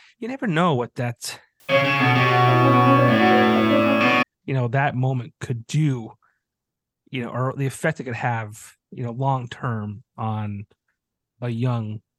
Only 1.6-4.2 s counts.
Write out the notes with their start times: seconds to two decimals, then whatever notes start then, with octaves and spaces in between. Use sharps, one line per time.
1.69 C#3 C#5
1.84 C#3
2.00 B2 A4
2.15 B2 G4
2.31 F#4
2.46 E4
2.62 C#4
2.73 B3
2.85 C#4
2.97 D4
3.08 A2 E4
3.20 F#4
3.30 B4
3.42 A4
3.54 E4
3.70 D4
3.85 C#4
4.01 B2 B3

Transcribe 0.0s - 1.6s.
you never know what that